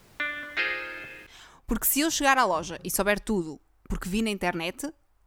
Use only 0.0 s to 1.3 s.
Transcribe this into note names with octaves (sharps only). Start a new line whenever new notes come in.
D4
D#4 F4 G#4 A#4 C5 D#5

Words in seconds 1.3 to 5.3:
Porque se eu chegar à loja e souber tudo porque vi na internet,